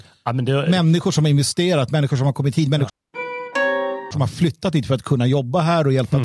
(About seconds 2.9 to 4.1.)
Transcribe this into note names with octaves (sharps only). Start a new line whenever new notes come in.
B4 D7
C4 G4 C#5 A#5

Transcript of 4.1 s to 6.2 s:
som har flyttat hit för att kunna jobba här och hjälpa mm.